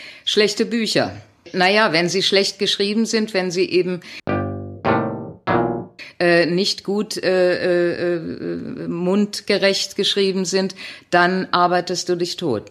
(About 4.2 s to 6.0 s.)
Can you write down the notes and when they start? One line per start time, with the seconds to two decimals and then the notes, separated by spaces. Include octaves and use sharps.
4.27 G1 G4
4.85 D#2 A2 C3 G3 A3
5.47 B1 A#2 E3 F#3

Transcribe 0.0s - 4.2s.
Schlechte Bücher. Naja, wenn sie schlecht geschrieben sind, wenn sie eben